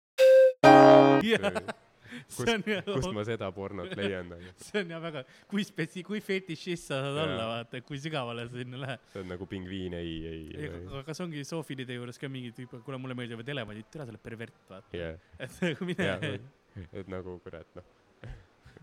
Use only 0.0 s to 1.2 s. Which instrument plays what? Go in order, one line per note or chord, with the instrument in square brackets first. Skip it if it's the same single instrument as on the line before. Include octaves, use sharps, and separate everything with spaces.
[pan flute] C5
[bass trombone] C#3 [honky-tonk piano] D#4 G5 [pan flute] D#5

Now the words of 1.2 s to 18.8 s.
ainult või see on kust ju, ma seda pornot leian nagu. see on jah väga, kui spetsi-, kui fetišist sa saad Jaa. olla, vaata, kui sügavale sa sinna lähed. see on nagu pingviin, ei, ei, ei. aga kas ongi zoofilide juures ka mingi tüüp, kuule, mulle meeldivad elevandid, tere, sa oled pervert, vaata. jah, et nagu mine jah, et nagu kurat noh,